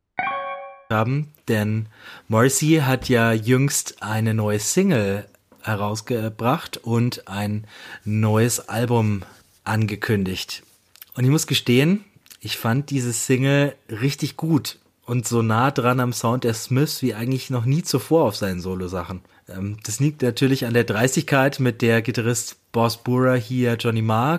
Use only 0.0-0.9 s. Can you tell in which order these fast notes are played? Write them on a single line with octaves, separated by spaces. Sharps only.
F#5 G5 C#6 C#5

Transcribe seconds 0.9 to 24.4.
haben, denn Morrissey hat ja jüngst eine neue Single herausgebracht und ein neues Album angekündigt. Und ich muss gestehen, ich fand diese Single richtig gut und so nah dran am Sound der Smiths wie eigentlich noch nie zuvor auf seinen Solo-Sachen. Ähm, das liegt natürlich an der Dreistigkeit, mit der Gitarrist Boss Burra hier Johnny Marr